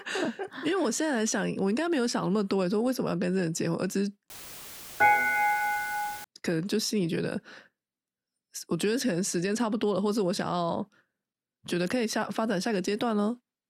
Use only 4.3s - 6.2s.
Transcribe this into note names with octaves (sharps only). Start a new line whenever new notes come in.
G#5 F#6 C7 C#7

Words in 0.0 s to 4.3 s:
因为我现在来想，我应该没有想那么多，说为什么要跟这个人结婚，而只是